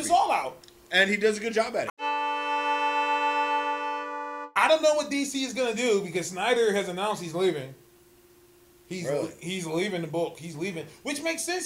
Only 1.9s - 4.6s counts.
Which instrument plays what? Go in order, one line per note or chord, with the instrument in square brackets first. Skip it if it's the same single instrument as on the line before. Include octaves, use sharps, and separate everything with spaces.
[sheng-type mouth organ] D4 B4 [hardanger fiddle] A4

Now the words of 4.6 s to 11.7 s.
I don't know what DC is gonna do because Snyder has announced he's leaving. He's Really? he's leaving the book. He's leaving, which makes sense.